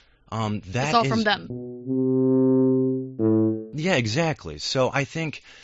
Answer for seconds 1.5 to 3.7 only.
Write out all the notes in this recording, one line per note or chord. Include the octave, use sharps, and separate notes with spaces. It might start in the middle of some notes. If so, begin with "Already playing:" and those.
Already playing: B2
C3
A2